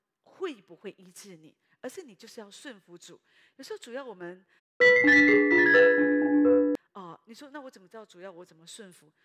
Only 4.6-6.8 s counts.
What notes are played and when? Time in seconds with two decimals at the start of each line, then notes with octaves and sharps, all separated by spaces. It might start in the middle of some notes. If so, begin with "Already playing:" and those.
4.80 B4 B6
4.96 C7
5.04 D4 A6
5.12 B6
5.27 G#4 C7
5.51 F4 B6
5.58 A6
5.66 G#6
5.74 B4 A6
5.98 D4
6.22 D4
6.45 B4